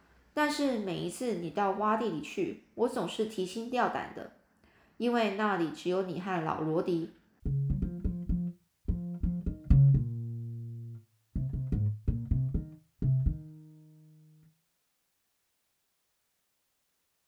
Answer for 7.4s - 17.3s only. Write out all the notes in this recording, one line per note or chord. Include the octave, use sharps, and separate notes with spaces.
C#3
F#3
F3
F3
F3
F3
F3
D#3
C#3
A#2
C3
C3
G#2
A#2
C3
D#3
C3
D#3